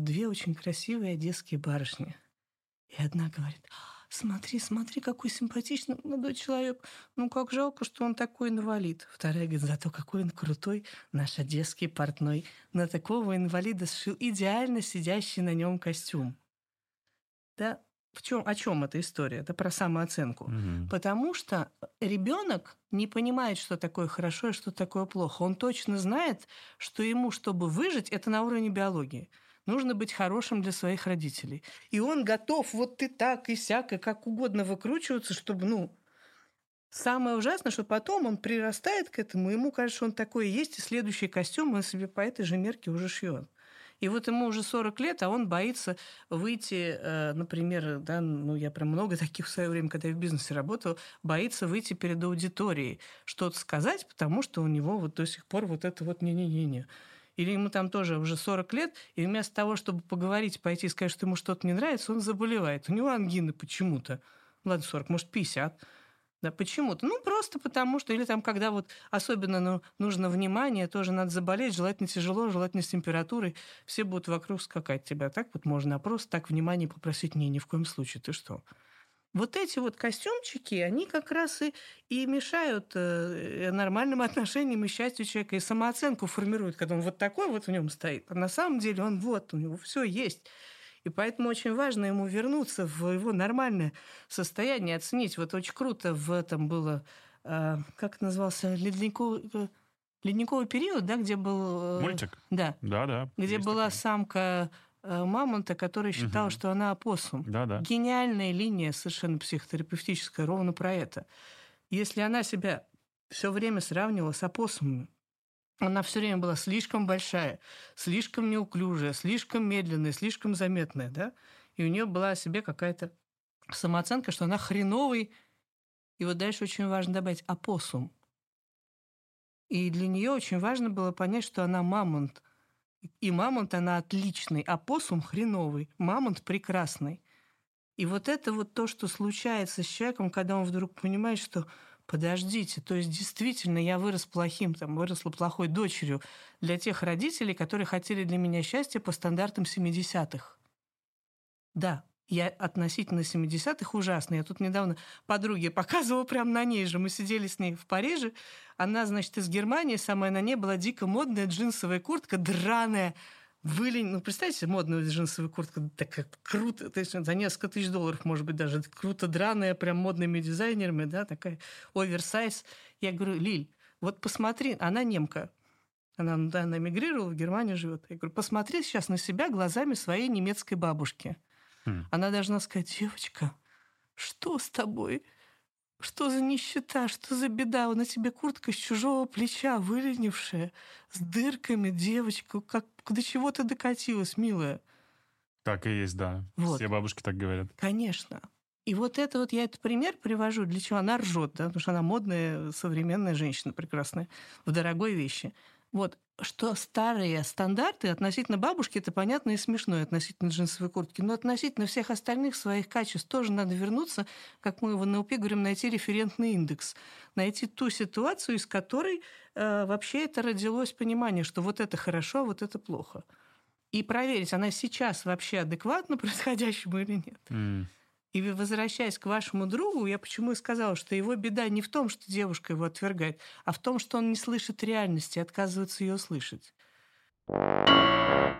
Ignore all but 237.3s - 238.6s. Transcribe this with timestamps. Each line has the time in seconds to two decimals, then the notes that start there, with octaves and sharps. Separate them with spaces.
237.48 G1
237.87 A#1 C#4 E4 F#7
238.27 C#2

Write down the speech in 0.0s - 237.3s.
две очень красивые одесские барышни. И одна говорит, смотри, смотри, какой симпатичный молодой человек. Ну, как жалко, что он такой инвалид. Вторая говорит, зато какой он крутой, наш одесский портной. На такого инвалида сшил идеально сидящий на нем костюм. Да, в чем, о чем эта история? Это про самооценку. Угу. Потому что ребенок не понимает, что такое хорошо и что такое плохо. Он точно знает, что ему, чтобы выжить, это на уровне биологии нужно быть хорошим для своих родителей. И он готов вот и так, и сяко, как угодно выкручиваться, чтобы, ну, Самое ужасное, что потом он прирастает к этому, ему кажется, он такой и есть, и следующий костюм он себе по этой же мерке уже шьет. И вот ему уже 40 лет, а он боится выйти, э, например, да, ну я прям много таких в свое время, когда я в бизнесе работала, боится выйти перед аудиторией, что-то сказать, потому что у него вот до сих пор вот это вот не-не-не-не. Или ему там тоже уже 40 лет, и вместо того, чтобы поговорить, пойти и сказать, что ему что-то не нравится, он заболевает. У него ангины почему-то. Ладно, 40, может, 50. Да, почему-то. Ну, просто потому что, или там, когда вот особенно ну, нужно внимание, тоже надо заболеть, желательно тяжело, желательно с температурой, все будут вокруг скакать тебя. Так вот можно, а просто так внимание попросить, не, ни в коем случае, ты что? Вот эти вот костюмчики, они как раз и, и мешают э, нормальным отношениям и счастью человека, и самооценку формируют, когда он вот такой вот в нем стоит. А на самом деле он вот, у него все есть. И поэтому очень важно ему вернуться в его нормальное состояние, оценить. Вот очень круто в этом было, э, как назывался, ледниковый, э, ледниковый период, да, где был... Мультик? Да. Да, да. Где была такой. самка мамонта, который считал, угу. что она опоссум. Да, да. Гениальная линия, совершенно психотерапевтическая, ровно про это. Если она себя все время сравнивала с опоссумами, она все время была слишком большая, слишком неуклюжая, слишком медленная, слишком заметная, да? И у нее была о себе какая-то самооценка, что она хреновый. И вот дальше очень важно добавить опоссум. И для нее очень важно было понять, что она мамонт. И мамонт, она отличный, опоссум хреновый, мамонт прекрасный. И вот это вот то, что случается с человеком, когда он вдруг понимает, что подождите, то есть действительно я вырос плохим, там, выросла плохой дочерью для тех родителей, которые хотели для меня счастья по стандартам 70-х. Да, я относительно 70-х ужасно. Я тут недавно подруге показывала прямо на ней же. Мы сидели с ней в Париже. Она, значит, из Германии. Самая на ней была дико модная джинсовая куртка, драная, вылень, ну, представьте, модную джинсовую куртку, так круто, то есть за несколько тысяч долларов, может быть, даже круто драная, прям модными дизайнерами, да, такая оверсайз. Я говорю, Лиль, вот посмотри, она немка, она, да, она мигрировала, в Германии живет. Я говорю, посмотри сейчас на себя глазами своей немецкой бабушки. Хм. Она должна сказать, девочка, что с тобой? Что за нищета, что за беда? На тебе куртка с чужого плеча, выленившая, с дырками, девочка. Как, до чего ты докатилась, милая? Так и есть, да. Вот. Все бабушки так говорят. Конечно. И вот это вот я этот пример привожу, для чего она ржет, да, потому что она модная, современная женщина прекрасная, в дорогой вещи. Вот, что старые стандарты относительно бабушки, это понятно и смешно, относительно джинсовой куртки, но относительно всех остальных своих качеств тоже надо вернуться, как мы в НЛП говорим, найти референтный индекс, найти ту ситуацию, из которой э, вообще это родилось понимание, что вот это хорошо, а вот это плохо. И проверить, она сейчас вообще адекватна происходящему или нет. Mm. И возвращаясь к вашему другу, я почему и сказала, что его беда не в том, что девушка его отвергает, а в том, что он не слышит реальности отказывается ее слышать.